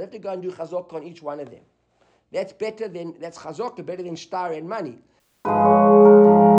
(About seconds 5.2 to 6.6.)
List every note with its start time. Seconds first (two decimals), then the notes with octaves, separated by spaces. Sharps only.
5.45 G#2 F3 G#3 B4
5.65 C#5
6.05 A#4
6.24 G#2 F3 G#3 A#4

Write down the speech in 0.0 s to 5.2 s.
You have to go and do chazaka on each one of them. That's better than, that's chazaka, better than star and money.